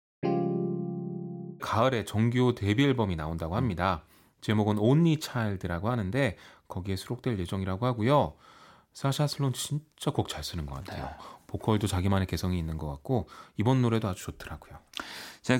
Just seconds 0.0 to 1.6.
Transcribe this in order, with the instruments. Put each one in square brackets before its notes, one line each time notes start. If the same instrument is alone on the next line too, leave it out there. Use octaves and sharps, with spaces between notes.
[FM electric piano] C#3 F3 G3 G#3 F4 G4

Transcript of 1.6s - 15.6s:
가을에 정규 데뷔 앨범이 나온다고 합니다. 제목은 Only Child라고 하는데 거기에 수록될 예정이라고 하고요. 사샤 슬론 진짜 곡잘 쓰는 것 같아요. 보컬도 자기만의 개성이 있는 것 같고 이번 노래도 아주 좋더라고요. 자,